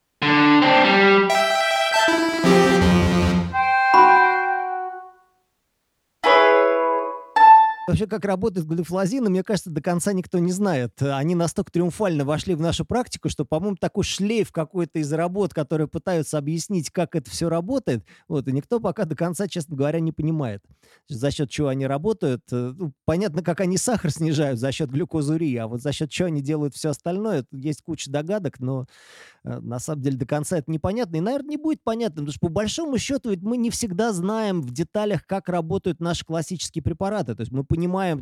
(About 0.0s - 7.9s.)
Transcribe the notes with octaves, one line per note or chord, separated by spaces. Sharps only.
D3
C4 D4
G3
E5 G5
E5 A5 G6
E4
F3 C4 G4
F2 F3
C5 G5
F#4 B5
E4 G#4 B4 C#5
A5